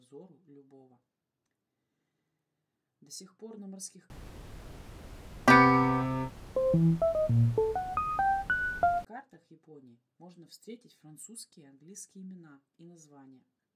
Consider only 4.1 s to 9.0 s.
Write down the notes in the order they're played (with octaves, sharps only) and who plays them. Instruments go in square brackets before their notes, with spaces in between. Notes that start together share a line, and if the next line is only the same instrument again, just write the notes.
[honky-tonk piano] C3 C#7 [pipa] B3 G4
[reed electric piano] C5
E3
E5
D#5
A#2
A4
F#5
D#6
G5
F#6
F5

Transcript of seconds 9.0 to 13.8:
картах Японии можно встретить французские и английские имена и названия.